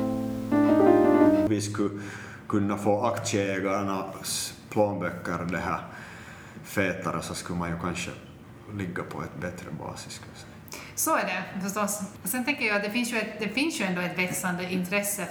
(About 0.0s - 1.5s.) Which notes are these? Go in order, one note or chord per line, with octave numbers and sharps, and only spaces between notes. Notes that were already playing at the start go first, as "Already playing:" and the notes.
Already playing: A2 C4
A2 D4
D#4
G4
F4
D4
D4
G2 D#4